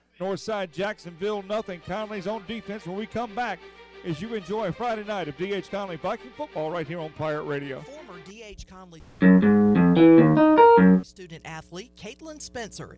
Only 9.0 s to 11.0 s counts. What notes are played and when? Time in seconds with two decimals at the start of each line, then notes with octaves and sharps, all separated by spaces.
9.22 F#2
9.42 G#2
9.76 F2
9.97 E3
10.18 D#2
10.37 D#4
10.58 A#4
10.77 F#2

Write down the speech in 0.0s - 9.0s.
Northside Jacksonville nothing. Conley's on defense. When we come back, as you enjoy Friday night of DH Conley Viking football right here on Pirate Radio. Former DH Conley